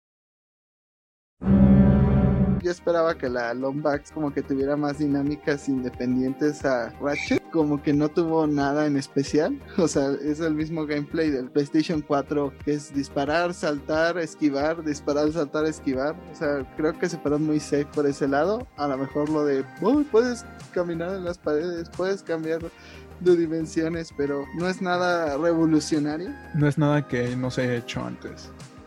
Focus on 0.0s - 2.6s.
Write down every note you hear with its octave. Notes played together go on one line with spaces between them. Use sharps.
F1 C#2 C3 F#3 G3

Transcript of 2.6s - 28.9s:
Yo esperaba que la Lombax como que tuviera más dinámicas independientes a Ratchet, como que no tuvo nada en especial. O sea, es el mismo gameplay del PlayStation 4, que es disparar, saltar, esquivar, disparar, saltar, esquivar. O sea, creo que se fueron muy safe por ese lado. A lo mejor lo de, puedes caminar en las paredes, puedes cambiar de dimensiones, pero no es nada revolucionario. No es nada que no se haya hecho antes.